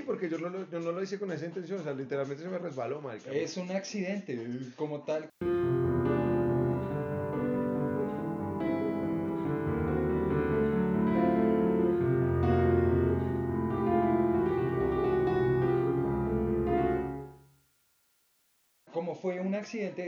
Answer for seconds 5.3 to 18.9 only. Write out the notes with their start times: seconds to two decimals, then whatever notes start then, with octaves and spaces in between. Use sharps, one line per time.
5.41 F3
5.63 C3
5.84 E2
6.05 G#3 D4
6.26 F3
6.48 C3
6.68 G3
6.90 D3
7.11 G2
7.33 B3 D4
7.54 G3
7.75 D3
7.96 G#3
8.18 E3
8.39 G2
8.60 C4 E4
8.81 G#3
9.03 E3
9.24 G3
9.45 D3
9.66 D#2
9.88 C4 F#4
10.09 G3
10.30 D3
10.51 A3
10.72 F#3
10.94 A2
11.07 E4
11.15 C4 F4
11.36 A3
11.58 F#3
11.79 F3
12.00 C3
12.22 F2
12.43 A#3 F#4
12.64 F3
12.85 C3
13.07 G#3
13.28 F3
13.49 A2
13.70 A2 G4
13.86 F4
13.91 G#3
14.02 E4
14.13 F3
14.34 E3 F#4
14.46 G4
14.55 C3 F#4
14.69 G4
14.77 C2 F#4
14.92 G4
14.98 G#3
15.04 F#4
15.15 E3 G4
15.27 F#4
15.40 C3
15.61 F3 G4
15.83 C#3
16.04 C#2
16.25 A3
16.47 F3
16.67 C#3 F4
16.77 F#4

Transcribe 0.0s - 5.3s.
porque yo no, lo, yo no lo hice con esa intención, o sea, literalmente se me resbaló, marica. es un accidente. Como tal,